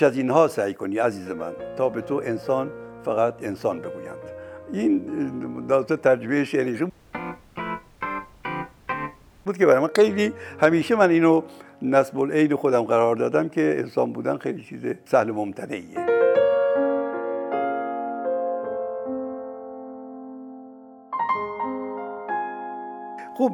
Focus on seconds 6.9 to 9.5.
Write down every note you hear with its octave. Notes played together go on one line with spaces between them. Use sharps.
F3 B3 D4
F3 A3 E4 B4
G3 D4 A4 C5
D3 F3 C4 G4 B4
D3 A3 C4 G4 C5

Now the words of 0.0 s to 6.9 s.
از اینها سعی کنی عزیز من. تا به تو انسان فقط انسان بگویند. این داستان ترجمه شعریشون